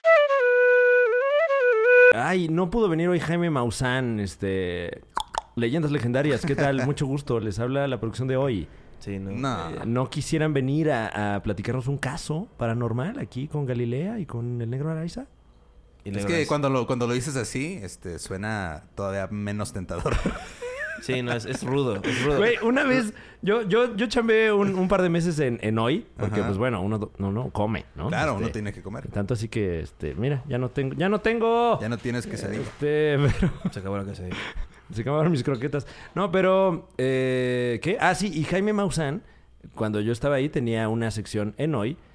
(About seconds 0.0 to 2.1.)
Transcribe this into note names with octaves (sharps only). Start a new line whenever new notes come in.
E5
D5
C#5
B4
A4
B4
C#5
D5
E5
C#5
B4
A4
B4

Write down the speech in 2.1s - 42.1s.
Ay, no pudo venir hoy Jaime Maussan, este... Leyendas legendarias, ¿qué tal? Mucho gusto. Les habla la producción de hoy. Sí, ¿no? No. Eh, ¿No quisieran venir a, a platicarnos un caso paranormal aquí con Galilea y con el negro Araiza? Y Es que cuando lo, cuando lo dices así, este, suena todavía menos tentador. Sí, no, es, es rudo, es rudo. Güey, una vez... Yo, yo, yo chambeé un, un par de meses en, en hoy. Porque, Ajá. pues bueno, uno no, no come, ¿no? claro, Este, uno tiene que comer. Tanto así que, este... Mira, ya no tengo... ¡Ya no tengo! Ya no tienes que salir. Este, pero... Se acabó la. Se acabaron mis croquetas. No, pero... Eh, ¿Qué? Ah, sí. Y Jaime Maussan, cuando yo estaba ahí, tenía una sección en hoy.